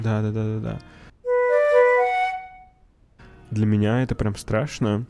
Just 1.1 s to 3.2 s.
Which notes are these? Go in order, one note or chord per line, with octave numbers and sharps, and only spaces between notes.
B4
D5
B4
F#5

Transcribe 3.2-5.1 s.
Для меня это прям страшно.